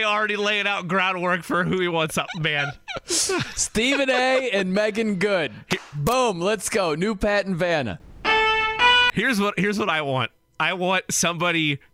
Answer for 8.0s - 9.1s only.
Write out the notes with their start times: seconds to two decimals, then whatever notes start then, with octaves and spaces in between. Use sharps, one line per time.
8.25 A4
8.79 B4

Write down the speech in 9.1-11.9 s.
Here's what. Here's what I want. I want somebody